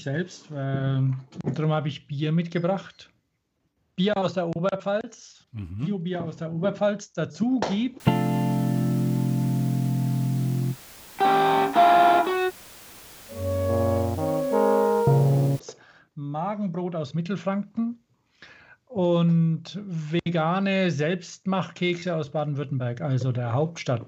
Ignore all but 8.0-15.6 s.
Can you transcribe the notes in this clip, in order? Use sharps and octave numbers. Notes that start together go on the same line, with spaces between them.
C3 F3 A3 D4 F4 A4
C#4 G4
E4 F4 G#4 F5
F#4
F#2 G#3 A#3 C#5
A#2
D#3 C4 C#5
G#3 A#4
G2 A#2 C#3 F3